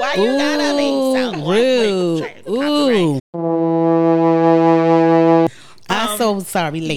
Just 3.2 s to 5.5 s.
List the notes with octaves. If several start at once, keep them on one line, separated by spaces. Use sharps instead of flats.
E3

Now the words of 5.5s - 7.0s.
Ooh. I'm um, so sorry, ladies.